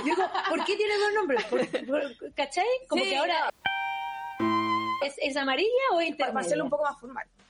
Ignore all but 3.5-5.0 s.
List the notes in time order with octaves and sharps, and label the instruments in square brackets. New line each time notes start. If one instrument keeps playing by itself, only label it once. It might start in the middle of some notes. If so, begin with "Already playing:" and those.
[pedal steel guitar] G5 [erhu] A#5
[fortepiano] A2 [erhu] C6